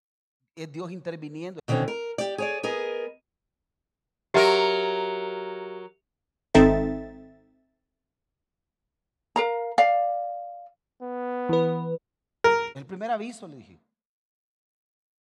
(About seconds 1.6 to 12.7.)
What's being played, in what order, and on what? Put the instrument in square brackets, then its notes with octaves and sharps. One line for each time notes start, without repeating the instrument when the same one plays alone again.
[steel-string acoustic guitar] B2 D3 D#3 C4 C#4
A#4
G4 D5
G#4 C#5 D5
B3 G#4 A#4 D#5
[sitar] F#3 A#4 [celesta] G4 E5 A#5
[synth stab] G#1 C4 D#4 A4 E5 A6
[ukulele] A#4 F5 A#5
D5 F5
[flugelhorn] B3
[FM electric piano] E3 B4
[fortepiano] A#4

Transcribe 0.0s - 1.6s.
Es Dios interviniendo.